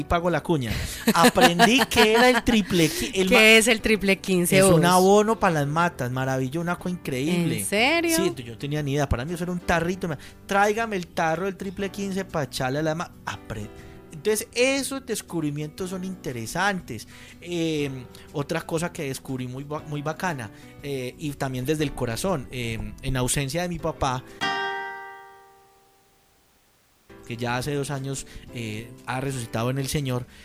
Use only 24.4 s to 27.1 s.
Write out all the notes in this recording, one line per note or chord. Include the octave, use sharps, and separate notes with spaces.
G4 A#4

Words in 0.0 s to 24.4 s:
pago la cuña. Aprendí que era el triple 15. ¿Qué es el triple 15? Es un abono para las matas, maravilloso, una cosa increíble. ¿En serio? Sí, yo tenía ni idea, para mí eso era un tarrito. Tráigame el tarro del triple 15 15 para echarle a la Entonces, esos descubrimientos son interesantes. Em, otra cosa que descubrí muy, muy bacana, eh, y también desde el corazón, em, en ausencia de mi papá,